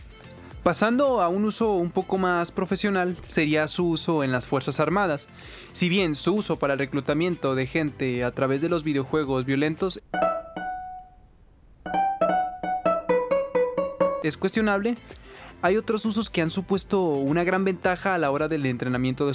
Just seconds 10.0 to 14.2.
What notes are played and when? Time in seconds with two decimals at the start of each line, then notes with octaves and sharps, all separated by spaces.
10.14 F#5
10.22 E5
10.56 F#5
11.86 F#5
11.94 G5
12.21 E5
12.29 F#5
12.63 F#5
12.86 E5
13.09 B4
13.31 C#5
13.55 B4
13.78 C#5
14.00 C#5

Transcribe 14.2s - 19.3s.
es cuestionable, hay otros usos que han supuesto una gran ventaja a la hora del entrenamiento de